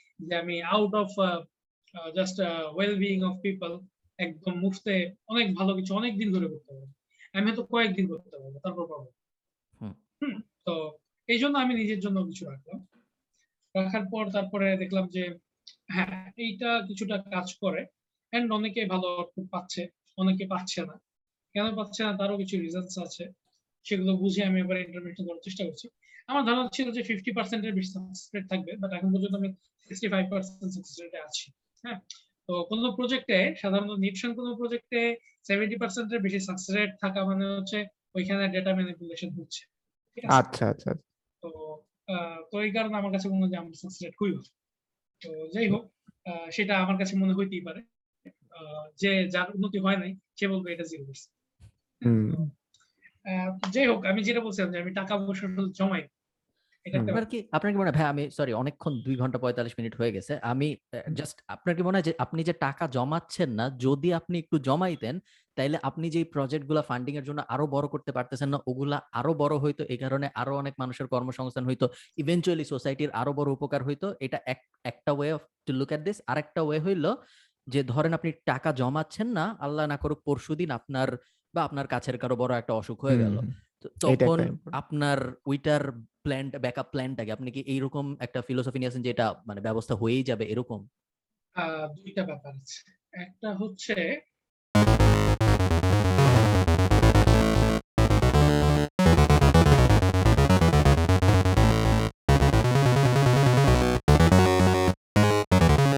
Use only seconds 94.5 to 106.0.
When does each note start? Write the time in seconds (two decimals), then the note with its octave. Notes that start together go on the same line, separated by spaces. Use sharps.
94.75 G#2 G#3
94.87 A1 A2
94.99 G#1 G#2
95.41 A2
95.47 G#1 G#2
95.59 F#2
95.71 E2
95.83 F#2
95.93 G#2
96.04 F#2
96.18 C#3
96.27 B2
96.36 A2
96.45 G#2
96.55 F#2
96.67 E2
96.79 F#2
96.91 G#1 G#2
97.02 A1 A2
97.15 G#1 G#2
97.27 A1 A2
97.98 A1 A2
98.10 G#1 G#2
98.22 B1 B2
98.34 D2 D3
98.99 F#3
99.06 E2 E3
99.17 D2 D3
99.29 D2 D3
99.41 C#2 C#3
99.54 E2 E3
99.66 D2 D3
99.72 C#3
99.78 B1 B2
99.90 G#1 G#2
100.02 F#2
100.14 F#2
100.25 A1 A2
100.37 C#2 C#3
100.49 F#2 F#3
100.61 E2 E3
100.73 D2 D3
100.85 C#2 C#3
100.97 E2
101.09 F#2
101.22 F#2
101.28 G#2
101.34 F#2
101.45 F#2
101.57 A1 A2
102.29 C#2 C#3
102.40 C#2 C#3
102.53 A1 A2
102.64 B2
102.75 C#3
102.85 B2
102.96 C#3
103.05 B2
103.15 C#3
103.26 B2
103.36 C#3
103.46 B2
103.57 C#3
103.67 B1 B2
104.08 D2 D3
104.20 E2 E3
104.32 F#2 F#3
105.16 G#2 G#3
105.52 F#2 F#3
105.61 E2 E3
105.69 D2 D3
105.78 C#3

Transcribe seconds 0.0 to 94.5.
যে আমি out of just well being of people একদম মুফতে অনেক ভালো কিছু অনেক দিন ধরে করতে পারব আমি হয়তো কয়েকদিন করতে পারব তারপর পাবো হুম। তো এই জন্য আমি নিজের জন্য কিছু রাখলাম। রাখার পর তারপরে দেখলাম যে হ্যাঁ এইটা কিছুটা কাজ করে। এন্ড অনেকে ভালো আউটপুট পাচ্ছে, অনেকে পাচ্ছে না। কেন পাচ্ছে না? তারও কিছু রিজনস আছে। সেগুলো বুঝে আমি এবার ইন্টারভিউ করার চেষ্টা করছি। আমার ধারণা ছিল যে ফিফটি পার্সেন্টের বেশি সাকসেস রেট থাকবে বাট এখন পর্যন্ত আমি সিক্সটি ফাইভ পার্সেন্ট সাকসেস রেটে আছি। হ্যাঁ তো কোনো প্রজেক্টে সাধারণত নিপশন কোনো প্রজেক্টে সেভেন্টি পার্সেন্টের বেশি সাকসেস রেট থাকা মানে হচ্ছে ওইখানে ডেটা ম্যানিপুলেশন হচ্ছে। আচ্ছা আচ্ছা তো আহ, তো এই কারণে আমার কাছে মনে হয় যে আমার সাকসেস খুবই ভালো। তো যাই হোক আহ, সেটা আমার কাছে মনে হইতেই পারে। আহ, যে যার উন্নতি হয় নাই সে বলবে এটা জিরো পার্সেন্ট হুম। যাই হোক আমি যেটা বলছিলাম যে আমি টাকা পয়সা জমাই না। এবার কি আপনার কি মনে হয় ভাই আমি সরি অনেকক্ষণ দুই ঘণ্টা পঁয়তাল্লিশ মিনিট হয়ে গেছে। আমি জাস্ট আপনার কি মনে হয় যে আপনি যে টাকা জমাচ্ছেন না যদি আপনি একটু জমাইতেন তাইলে আপনি যে প্রজেক্টগুলা ফান্ডিং এর জন্য আরও বড় করতে পারতেছেন না ওগুলা আরও বড় হইতো এই কারণে আরও অনেক মানুষের কর্মসংস্থান হইতো ইভেনচুয়ালি সোসাইটির আরও বড় উপকার হইতো। এটা একটা way of to look at this আরেকটা ওয়ে হইল যে ধরেন আপনি টাকা জমাচ্ছেন না আল্লাহ না করুক পরশুদিন আপনার বা আপনার কাছের কারও বড় একটা অসুখ হয়ে গেল। তো তখন. আপনার ওইটার প্ল্যান ব্যাকআপ প্ল্যানটাকে আপনি কি এইরকম একটা ফিলোসফি নিয়ে আছেন যে এটা মানে ব্যবস্থা হয়েই যাবে এরকম? দুইটা ব্যাপার আছে। একটা হচ্ছে